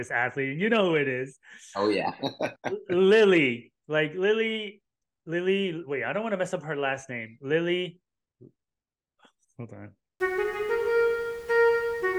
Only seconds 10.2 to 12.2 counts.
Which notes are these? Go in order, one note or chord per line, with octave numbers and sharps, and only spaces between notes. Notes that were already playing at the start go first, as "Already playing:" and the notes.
F#4
G#4
G#4
A#4
A#4
A#4
F#4